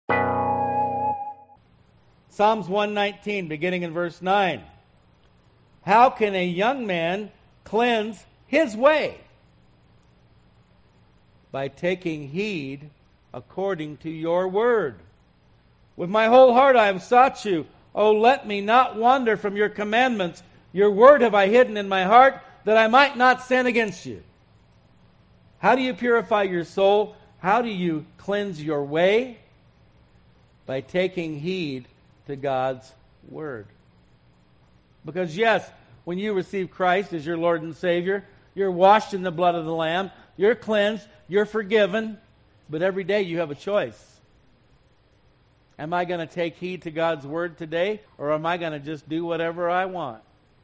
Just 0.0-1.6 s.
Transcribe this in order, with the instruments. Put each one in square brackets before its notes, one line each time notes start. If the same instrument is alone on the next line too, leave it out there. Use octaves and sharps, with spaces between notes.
[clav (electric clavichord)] F#2 B2 B4 [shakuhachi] G#5